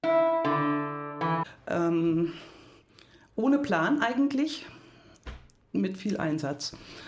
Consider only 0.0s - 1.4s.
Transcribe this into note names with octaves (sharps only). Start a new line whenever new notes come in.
E4
D3
E3